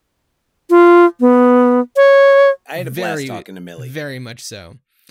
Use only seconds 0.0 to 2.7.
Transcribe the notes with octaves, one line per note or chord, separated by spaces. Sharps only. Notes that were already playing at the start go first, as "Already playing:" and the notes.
F4
B3
C#5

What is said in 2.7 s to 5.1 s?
I had a Very- blast talking to Millie. very much so